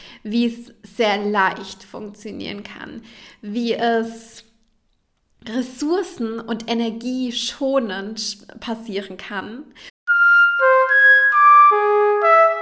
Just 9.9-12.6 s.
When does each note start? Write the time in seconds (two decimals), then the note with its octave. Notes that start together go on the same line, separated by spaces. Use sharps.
10.09 F6
10.61 C5
10.91 G#6
11.33 D6
11.72 G#4
12.23 E5